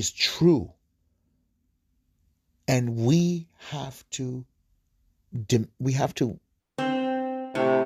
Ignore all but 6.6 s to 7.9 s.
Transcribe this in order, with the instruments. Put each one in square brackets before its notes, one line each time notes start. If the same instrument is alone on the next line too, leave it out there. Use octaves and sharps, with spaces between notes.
[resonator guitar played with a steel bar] C4
[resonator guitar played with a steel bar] A2 [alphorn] C3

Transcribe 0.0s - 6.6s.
is true. And we have to we have to